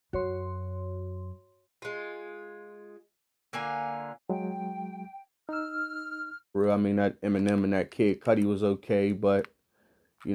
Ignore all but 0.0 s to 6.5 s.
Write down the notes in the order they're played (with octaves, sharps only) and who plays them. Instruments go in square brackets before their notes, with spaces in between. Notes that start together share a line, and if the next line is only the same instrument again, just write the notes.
[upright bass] F#2 [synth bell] F#4 C#5 C6
[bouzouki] G#3 F4
D3 A#3 F4 G#5
[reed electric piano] F#3 G#3 [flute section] G5
[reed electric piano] D#4 E6 [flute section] F6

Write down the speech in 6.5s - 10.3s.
real. I mean that Eminem and that Kid Cudi was okay, but you